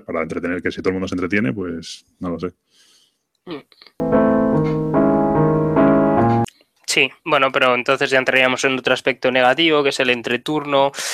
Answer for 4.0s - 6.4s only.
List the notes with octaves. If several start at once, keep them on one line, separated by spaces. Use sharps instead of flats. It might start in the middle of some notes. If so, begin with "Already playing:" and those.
Already playing: E3 A3 C4
A3 C4 E4
D#3
G#3 C#4 E4
D#3
G#3 C#4 E4
A#2